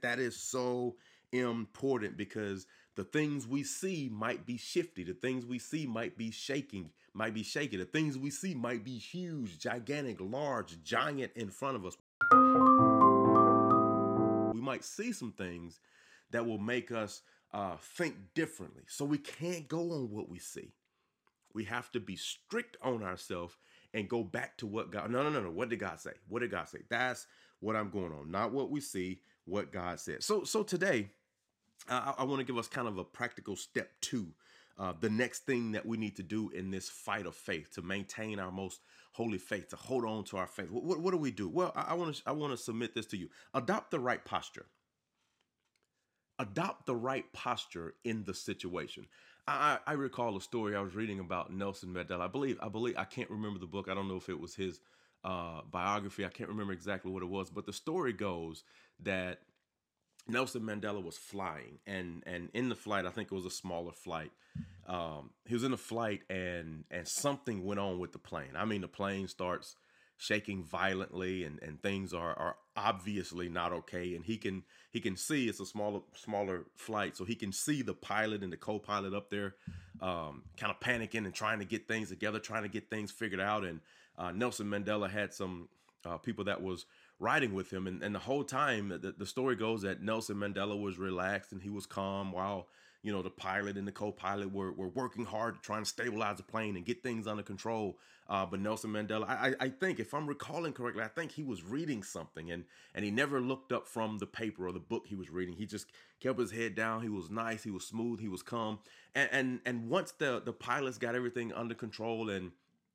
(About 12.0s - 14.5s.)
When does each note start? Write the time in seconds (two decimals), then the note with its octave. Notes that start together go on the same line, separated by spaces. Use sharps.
12.21 F6
12.31 C4 D#6
12.55 C4
12.61 C6
12.66 D6
12.78 A2
13.01 G3 C6
13.25 A2
13.35 D6
13.47 C4
13.70 A2 D#6
13.93 G3
14.16 A2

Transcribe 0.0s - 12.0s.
That is so important because the things we see might be shifty. The things we see might be shaking, might be shaky. The things we see might be huge, gigantic, large, giant in front of us.